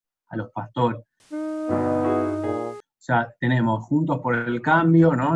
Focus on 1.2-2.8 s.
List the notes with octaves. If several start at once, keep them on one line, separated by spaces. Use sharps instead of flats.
D#4
D2 G2 B2 D3 B3
E4 F#4 G#4
A#2 G#4